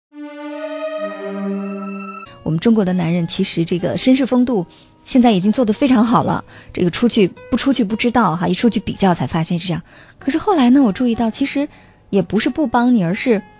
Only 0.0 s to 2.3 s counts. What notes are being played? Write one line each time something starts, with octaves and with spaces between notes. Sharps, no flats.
D4
D#5
G3
E6
E6